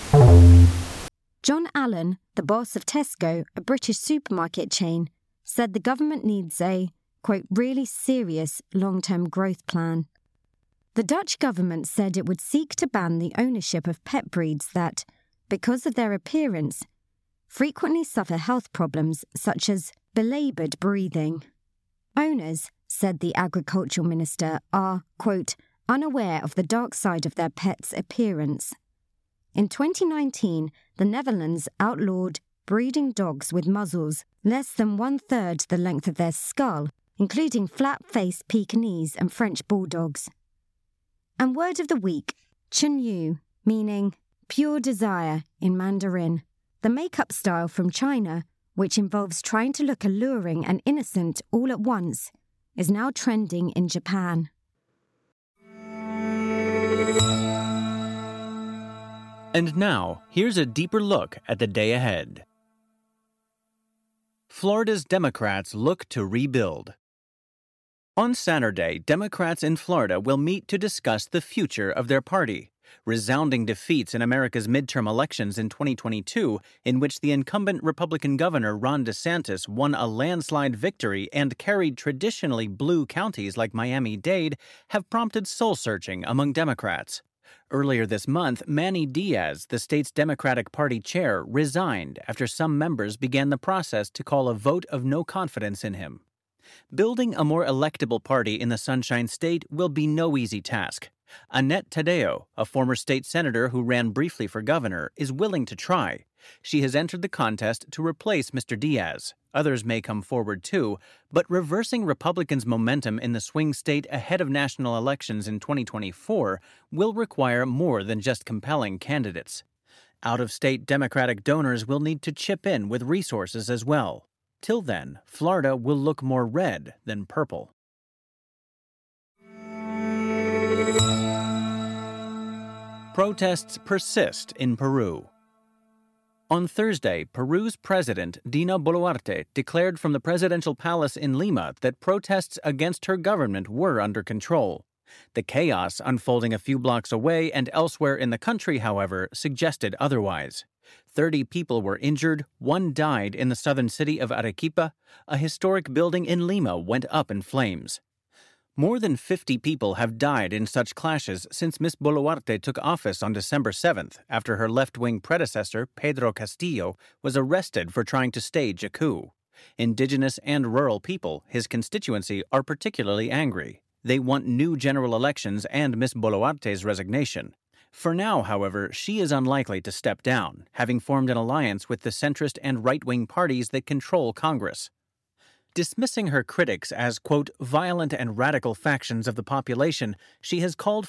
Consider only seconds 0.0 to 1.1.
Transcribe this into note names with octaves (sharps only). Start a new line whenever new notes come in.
D3
B2
F2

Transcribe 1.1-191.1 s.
John Allen, the boss of Tesco, a British supermarket chain, said the government needs a, quote, really serious long term growth plan. The Dutch government said it would seek to ban the ownership of pet breeds that, because of their appearance, frequently suffer health problems such as belaboured breathing. Owners, said the agricultural minister, are, quote, unaware of the dark side of their pet's appearance. In 2019, the Netherlands outlawed breeding dogs with muzzles less than one third the length of their skull, including flat faced Pekingese and French bulldogs. And word of the week, Chunyu, meaning pure desire in Mandarin the makeup style from China, which involves trying to look alluring and innocent all at once, is now trending in Japan. And now, here's a deeper look at the day ahead. Florida's Democrats look to rebuild. On Saturday, Democrats in Florida will meet to discuss the future of their party resounding defeats in America's midterm elections in 2022, in which the incumbent Republican governor Ron DeSantis won a landslide victory and carried traditionally blue counties like Miami Dade, have prompted soul searching among Democrats. Earlier this month, Manny Diaz, the state's Democratic Party chair, resigned after some members began the process to call a vote of no confidence in him. Building a more electable party in the Sunshine State will be no easy task. Annette Taddeo, a former state senator who ran briefly for governor, is willing to try. She has entered the contest to replace Mr. Diaz. Others may come forward too, but reversing Republicans' momentum in the swing state ahead of national elections in 2024 will require more than just compelling candidates. out of state Democratic donors will need to chip in with resources as well. Till then, Florida will look more red than purple. Protests persist in Peru. On Thursday, Peru's president, Dina Boluarte, declared from the presidential palace in Lima that protests against her government were under control. The chaos unfolding a few blocks away and elsewhere in the country, however, suggested otherwise. Thirty people were injured, one died in the southern city of Arequipa, a historic building in Lima went up in flames. More than 50 people have died in such clashes since Ms. Boluarte took office on December 7th after her left wing predecessor, Pedro Castillo, was arrested for trying to stage a coup. Indigenous and rural people, his constituency, are particularly angry. They want new general elections and Ms. Boluarte's resignation. For now, however, she is unlikely to step down, having formed an alliance with the centrist and right wing parties that control Congress. Dismissing her critics as, quote, violent and radical factions of the population, she has called